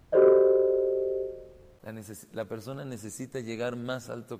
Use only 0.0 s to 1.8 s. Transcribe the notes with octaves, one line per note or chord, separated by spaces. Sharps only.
F#4 G4 A4 C5 D5 D#5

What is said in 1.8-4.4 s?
La, persona necesita llegar más alto